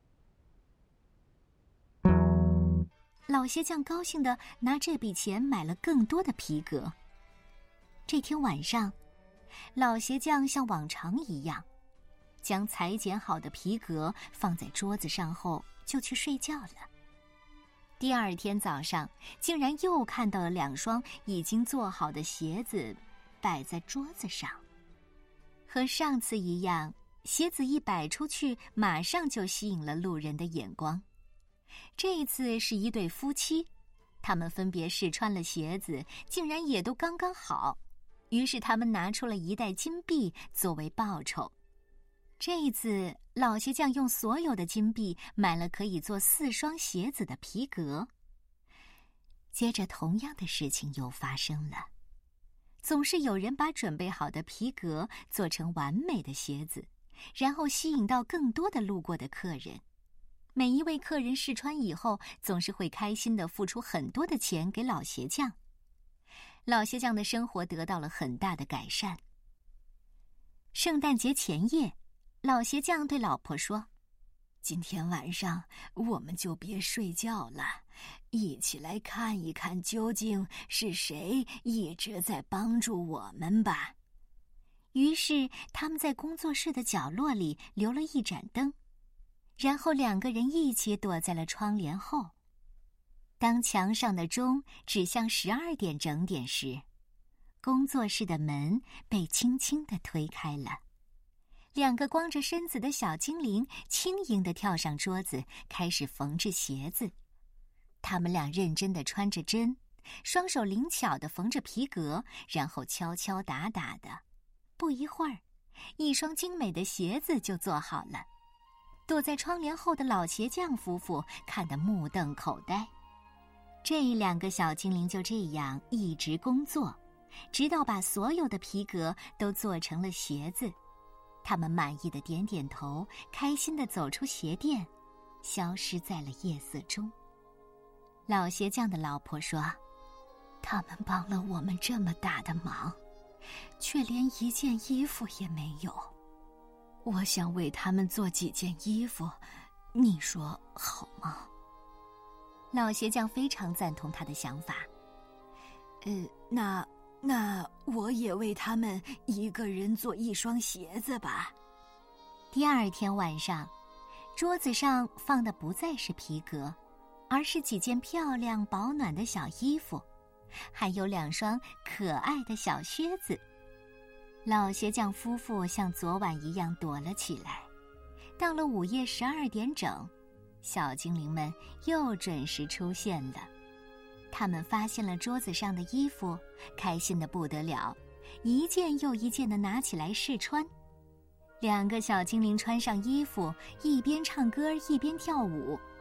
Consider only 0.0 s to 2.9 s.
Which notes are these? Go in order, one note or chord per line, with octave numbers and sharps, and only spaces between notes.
E2 F#3